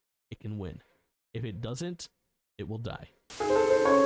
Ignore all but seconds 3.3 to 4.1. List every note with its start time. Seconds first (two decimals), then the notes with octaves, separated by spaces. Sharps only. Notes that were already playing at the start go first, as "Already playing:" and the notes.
3.40 D#4 G#4
3.50 C5
3.55 A4
3.70 C5
3.84 C#4 C#5